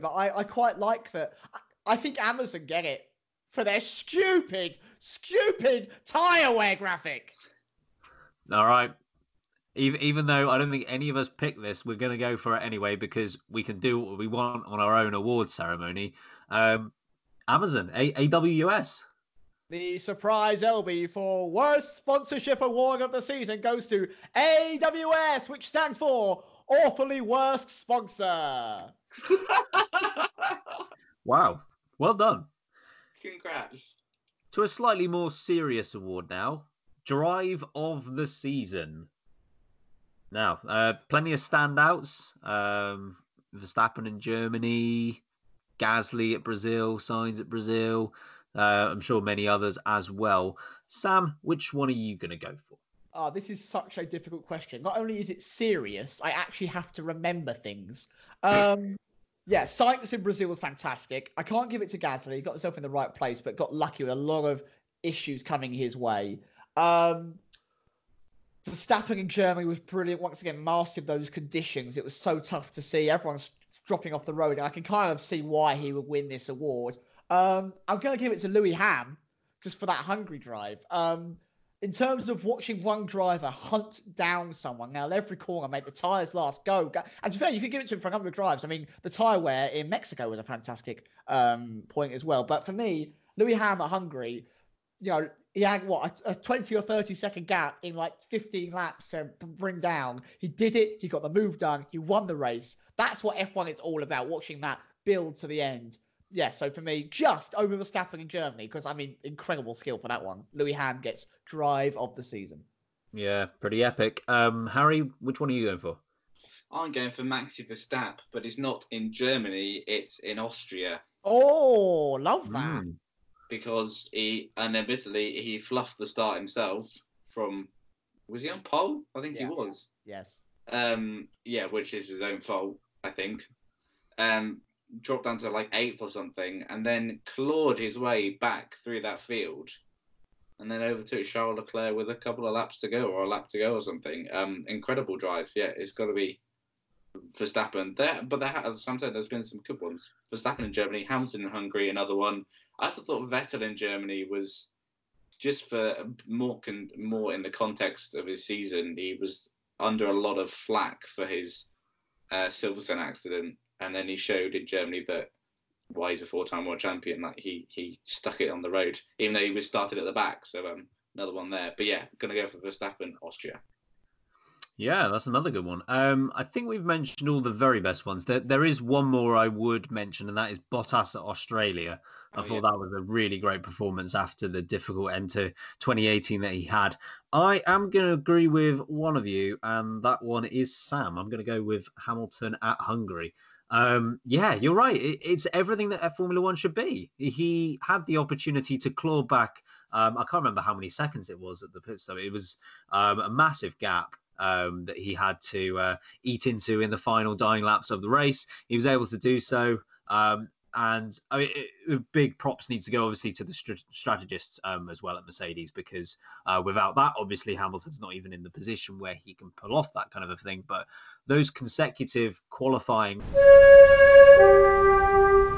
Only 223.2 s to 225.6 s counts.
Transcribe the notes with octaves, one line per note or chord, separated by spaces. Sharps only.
C#5
G4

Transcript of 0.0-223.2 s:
but I, I quite like that. I, I think Amazon get it for their stupid, stupid tire wear graphic. All right. Even even though I don't think any of us picked this, we're going to go for it anyway because we can do what we want on our own award ceremony. Um, Amazon, A- AWS. The surprise LB for worst sponsorship award of the season goes to AWS, which stands for Awfully Worst Sponsor. Wow. Well done. Congrats. To a slightly more serious award now Drive of the Season. Now, uh, plenty of standouts. Um, Verstappen in Germany, Gasly at Brazil, Sainz at Brazil. Uh, I'm sure many others as well. Sam, which one are you going to go for? Oh, this is such a difficult question. Not only is it serious, I actually have to remember things. Um, yeah, Sainz in Brazil was fantastic. I can't give it to Gasly. He got himself in the right place, but got lucky with a lot of issues coming his way. Um, Verstappen in Germany was brilliant. Once again, mastered those conditions. It was so tough to see. Everyone's dropping off the road. And I can kind of see why he would win this award. Um, I'm going to give it to Lewis Ham just for that hungry drive. Um, in terms of watching one driver hunt down someone, now every corner, make the tyres last, go, go. And to fair, you could give it to him for a number of drives. I mean, the tyre wear in Mexico was a fantastic um, point as well. But for me, Lewis Ham at Hungary, you know, he had what a, a 20 or 30 second gap in like 15 laps to bring down. He did it. He got the move done. He won the race. That's what F1 is all about. Watching that build to the end. Yeah, so for me, just over Verstappen in Germany, because I mean, incredible skill for that one. Lewis Ham gets drive of the season. Yeah, pretty epic. Um, Harry, which one are you going for? I'm going for Maxi Verstappen, but it's not in Germany, it's in Austria. Oh, love that. Mm. because he and admittedly he fluffed the start himself from was he on pole? I think Yeah. he was. Yes. Um yeah, which is his own fault, I think. Um dropped down to like eighth or something and then clawed his way back through that field and then overtook Charles Leclerc with a couple of laps to go or a lap to go or something. Um incredible drive. Yeah, it's gotta be Verstappen. There but there has sometimes there's been some good ones. Verstappen in Germany, Hamilton in Hungary, another one. I also thought Vettel in Germany was just for more con- more in the context of his season. He was under a lot of flack for his uh, Silverstone accident, and then he showed in Germany that why he's a four-time world champion. Like he he stuck it on the road, even though he was started at the back. So um, another one there. But yeah, gonna go for Verstappen, Austria. Yeah, that's another good one. Um, I think we've mentioned all the very best ones. There, there is one more I would mention, and that is Bottas at Australia. I Oh, thought yeah. that was a really great performance after the difficult end to 2018 that he had. I am going to agree with one of you, and that one is Sam. I'm going to go with Hamilton at Hungary. Um, yeah, you're right. It, it's everything that a Formula One should be. He had the opportunity to claw back. Um, I can't remember how many seconds it was at the pit stop. It was um, a massive gap um, that he had to uh, eat into in the final dying laps of the race. He was able to do so. Um, and I mean, it, big props need to go obviously to the str- strategists um, as well at Mercedes because uh, without that, obviously Hamilton's not even in the position where he can pull off that kind of a thing. But those consecutive qualifying